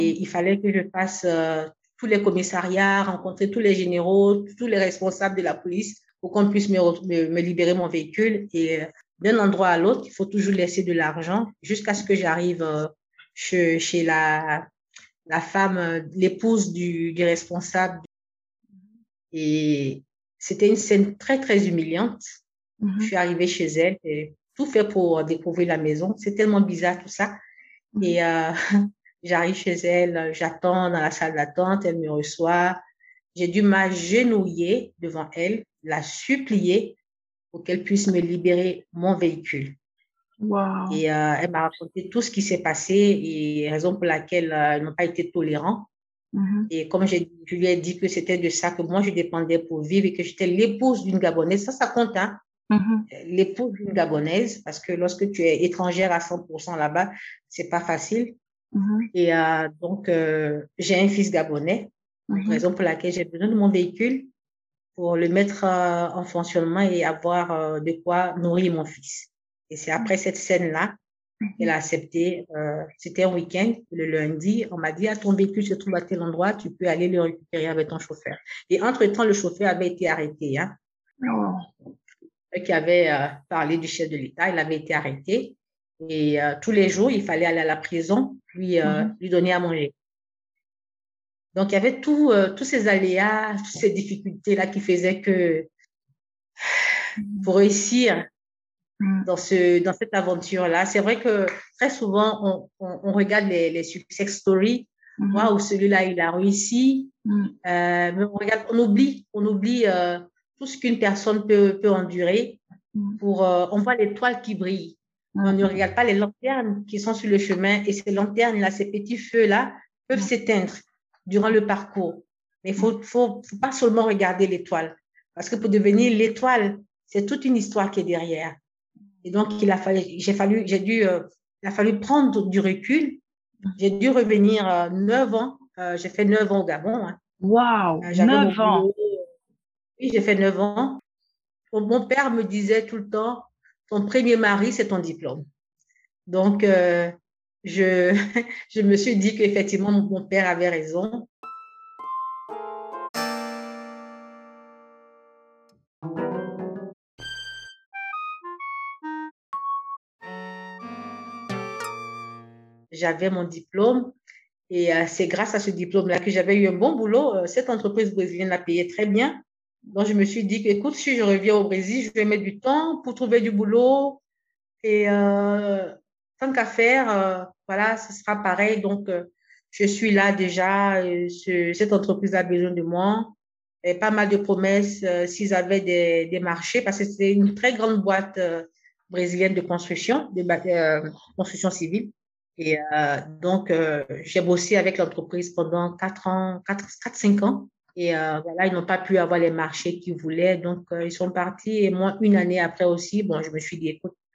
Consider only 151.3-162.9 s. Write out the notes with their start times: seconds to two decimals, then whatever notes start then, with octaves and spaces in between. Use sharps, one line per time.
151.43 E6
151.99 C6 D6
152.49 A3 G#4 A#4 F5
152.92 F4 C5 C#5
153.15 A#3 D4 E4 B4 G5 A5
156.03 D#3 E3
156.16 E3 G3 B3 A#4 B4
156.32 F#3 C5
156.59 F#3 G#3
156.76 G3
157.19 D#1 G6
157.94 G5
158.13 D#6
158.44 F4
158.60 C#6
159.03 D#4
159.53 C#6
160.22 F#3 A4 A#5
160.79 G#2 A#3 B3 D6
161.49 B2 G3 G4 A4 C#5 D6
161.80 A#2 A#4 D#6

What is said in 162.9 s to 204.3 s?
J'avais mon diplôme. Et c'est grâce à ce diplôme-là que j'avais eu un bon boulot. Cette entreprise brésilienne l'a payé très bien. Donc, je me suis dit écoute, si je reviens au Brésil, je vais mettre du temps pour trouver du boulot. Et euh, tant qu'à faire, euh, voilà, ce sera pareil. Donc, euh, je suis là déjà. Ce, cette entreprise a besoin de moi. Et pas mal de promesses s'ils avaient des, des marchés, parce que c'est une très grande boîte brésilienne de construction, de construction civile. Et donc, j'ai bossé avec l'entreprise pendant quatre ans, quatre, quatre, cinq ans. Et euh, voilà, ils n'ont pas pu avoir les marchés qu'ils voulaient. Donc, euh, ils sont partis. Et moi, une année après aussi, bon, je me suis dit, écoute,